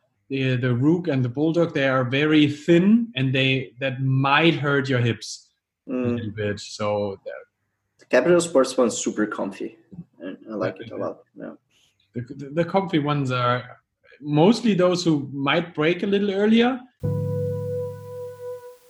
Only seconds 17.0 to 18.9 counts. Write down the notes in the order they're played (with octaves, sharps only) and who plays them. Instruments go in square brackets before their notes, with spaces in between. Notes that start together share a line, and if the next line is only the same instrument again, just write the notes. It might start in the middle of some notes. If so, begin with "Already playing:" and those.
[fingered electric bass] G#2 D3 F3 [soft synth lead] B4